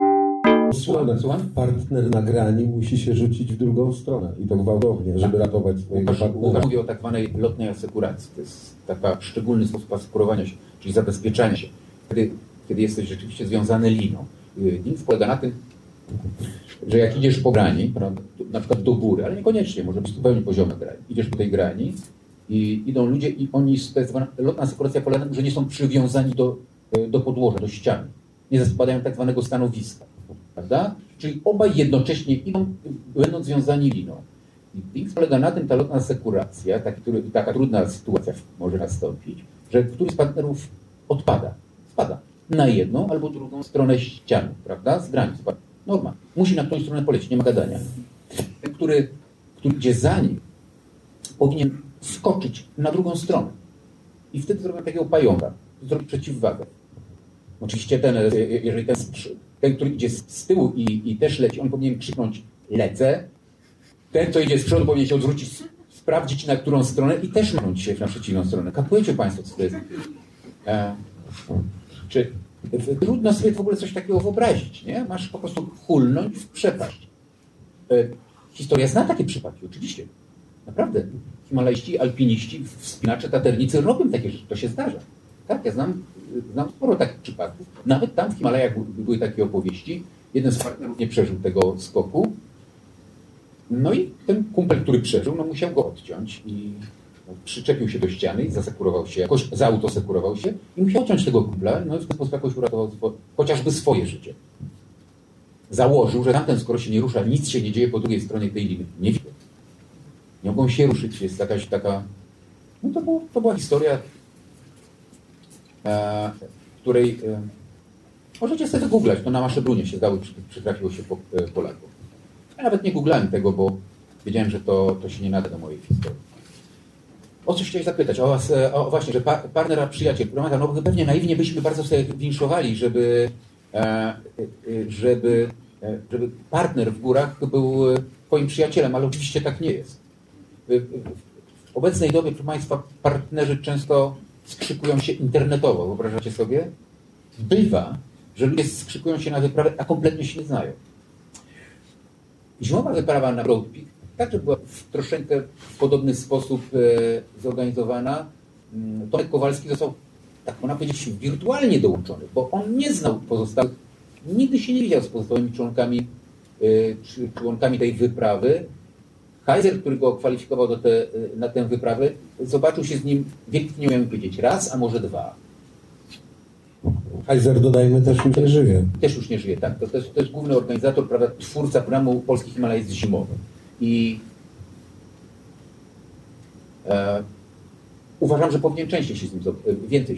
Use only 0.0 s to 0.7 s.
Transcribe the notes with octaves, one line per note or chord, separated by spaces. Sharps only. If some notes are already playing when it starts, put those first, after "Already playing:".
Already playing: D4 G4 G5
A#3 D#4 F#4 A4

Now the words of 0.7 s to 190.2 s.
stronę. Partner na grani musi się rzucić w drugą stronę. I to gwałtownie, żeby ratować swojego partnera. mówi o tak zwanej lotnej asekuracji. To jest taka szczególny sposób asekurowania się, czyli zabezpieczania się, kiedy, kiedy jesteś rzeczywiście związany liną. Y, Link polega na tym, że jak idziesz po grani, na przykład do góry, ale niekoniecznie, może być zupełnie poziome grani. Idziesz po tej grani i idą ludzie i oni, zwana lotna asekuracja polega na tym, że nie są przywiązani do, y, do podłoża, do ściany. Nie zapadają tak zwanego stanowiska. Prawda? Czyli obaj jednocześnie idą, będąc związani liną. I polega na tym, ta lotna asekuracja, taki, taka trudna sytuacja może nastąpić, że któryś z partnerów odpada, spada na jedną albo drugą stronę ściany, prawda? Z granic. Norma. Musi na którąś stronę polecieć, nie ma gadania. Ten, który, który idzie za nim, powinien skoczyć na drugą stronę. I wtedy zrobią takiego pająka, zrobić przeciwwagę. Oczywiście ten, e, jeżeli ten, ten który idzie z, z tyłu i, i też leci, on powinien krzyknąć lecę, ten, co idzie z przodu, powinien się odwrócić, sprawdzić na którą stronę i też mrąć się na przeciwną stronę. Kapujecie Państwo, co to jest? E, czy trudno sobie w ogóle coś takiego wyobrazić, nie? Masz po prostu hulnąć w przepaść. E, historia zna takie przypadki, oczywiście. Naprawdę. Himalajści, alpiniści, wspinacze, taternicy robią takie rzeczy. To się zdarza. Tak, ja znam, znam sporo takich przypadków. Nawet tam w Himalajach by- były takie opowieści. Jeden z partnerów nie przeżył tego skoku. No i ten kumpel, który przeżył, no musiał go odciąć i przyczepił się do ściany i zasekurował się, jakoś zautosekurował się i musiał odciąć tego kumpla, no i w ten sposób jakoś uratował chociażby swoje życie. Założył, że tamten, skoro się nie rusza, nic się nie dzieje po drugiej stronie tej liny. Nie widzę. Nie mogą się ruszyć, jest jakaś taka... No to, było, to była historia, e, której... E, możecie sobie wygooglać, to na Maszebrunie się zdało, przy- przytrafiło się po, e, Polaków. Ja nawet nie googlałem tego, bo wiedziałem, że to, to się nie nada do mojej historii. O coś chciałeś zapytać? O, e, o właśnie, że pa, partner, a przyjaciel. Pana, No pewnie naiwnie byśmy bardzo sobie winszowali, żeby, e, e, żeby, żeby partner w górach był twoim przyjacielem, ale oczywiście tak nie jest. W obecnej dobie, proszę Państwa, partnerzy często skrzykują się internetowo. Wyobrażacie sobie? Bywa, że ludzie skrzykują się na wyprawę, a kompletnie się nie znają. Zimowa wyprawa na Broad Peak także była w troszeczkę w podobny sposób e, zorganizowana. Mm, Tomek Kowalski został, tak można powiedzieć, wirtualnie dołączony, bo on nie znał pozostałych, nigdy się nie widział z pozostałymi członkami, e, czy członkami tej wyprawy. Heiser, który go kwalifikował do te, e, na tę wyprawę, zobaczył się z nim, wiek nie umiałem powiedzieć, raz, a może dwa. Heiser, dodajmy, też już nie żyje. też już nie żyje, tak. To, to, jest, to jest główny organizator, prawda, twórca programu Polski Himalajzm Zimowy. I e, uważam, że powinien częściej się z nim, więcej